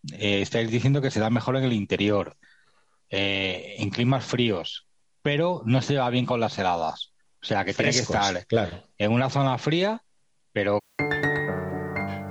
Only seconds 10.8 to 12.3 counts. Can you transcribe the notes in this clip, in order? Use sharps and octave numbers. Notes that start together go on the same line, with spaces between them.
D3 C7
A6
D3 A#6
A#6
F#2
D3
G2 C7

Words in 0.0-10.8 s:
eh, estáis diciendo que se da mejor en el interior, eh, en climas fríos, pero no se va bien con las heladas. O sea, que tiene que estar claro. en una zona fría pero